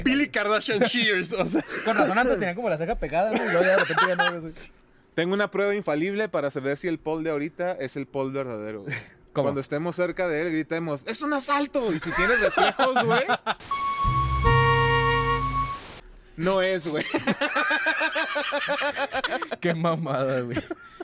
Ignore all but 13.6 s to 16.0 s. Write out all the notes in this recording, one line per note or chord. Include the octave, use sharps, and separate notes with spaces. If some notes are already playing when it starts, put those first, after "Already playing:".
C#6
C2 A#2
G1 C3 A#4